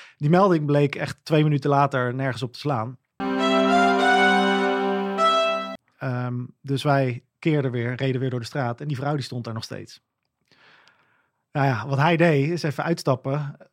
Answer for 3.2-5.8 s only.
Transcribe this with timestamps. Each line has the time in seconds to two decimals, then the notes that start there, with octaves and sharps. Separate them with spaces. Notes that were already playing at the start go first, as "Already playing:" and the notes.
Already playing: G3 C4
3.39 E5
3.69 F5
3.99 F#5
5.18 E5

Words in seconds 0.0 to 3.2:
Die melding bleek echt twee minuten later nergens op te slaan.